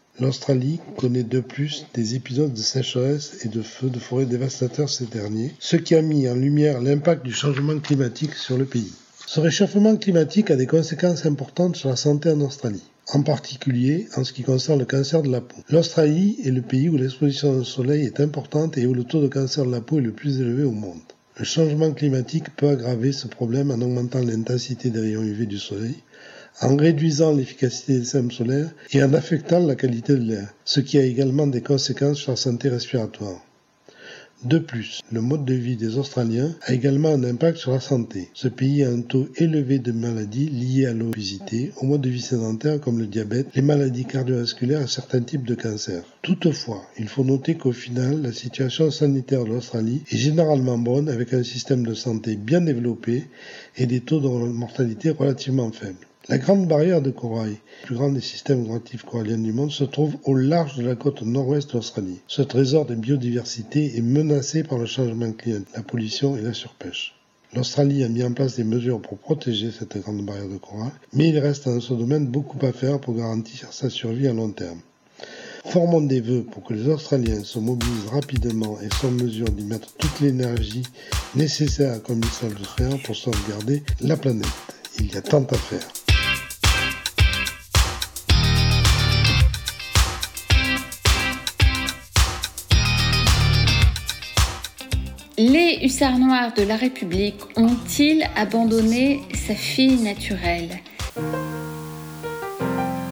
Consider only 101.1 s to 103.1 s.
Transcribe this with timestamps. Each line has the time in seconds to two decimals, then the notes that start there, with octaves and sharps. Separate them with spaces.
101.16 D#2 D#3 A#3 A#4
101.29 A#4
101.33 C5
101.52 A#4
102.23 A#4
102.42 G4
102.60 F2 C3 G3 C4 A#4
102.78 G5